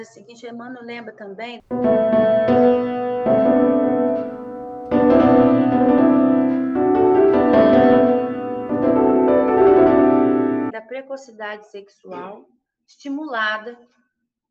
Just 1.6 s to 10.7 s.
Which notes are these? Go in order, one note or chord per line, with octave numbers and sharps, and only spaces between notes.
B3
A3
A3
B3
A3 C4
B3 D4
B3
B3
B3 D4
C4 E4
B3 D4
B3
C4
D4
C4 E4
D4 F#4
F#4 A4
E4 G4
B3 D4
A3 C4
B3
B3
B3 D4
C4 E4
F#4 A4
F#4 A4
B4 D5
F#4 A4
E4 G4
D4 F#4
C4 E4
D4 F#4